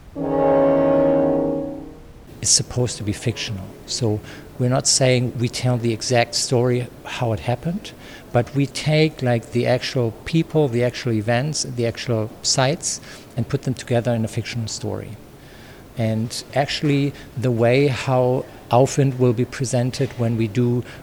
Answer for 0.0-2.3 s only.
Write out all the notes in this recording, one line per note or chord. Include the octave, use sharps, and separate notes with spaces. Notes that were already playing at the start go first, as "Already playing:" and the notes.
E2 D#3 C#4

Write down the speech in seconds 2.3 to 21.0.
is supposed to be fictional. So we're not saying we tell the exact story how it happened, but we take like the actual people, the actual events, the actual sites, and put them together in a fictional story. And actually, the way how Aufwind will be presented when we do